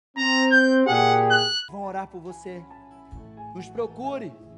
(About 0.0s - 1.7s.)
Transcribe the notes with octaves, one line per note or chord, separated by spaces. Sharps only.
C4 A#5
G6
A#2 G4 G#4 F#5
F#6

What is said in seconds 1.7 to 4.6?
vão orar por você. Nos procure.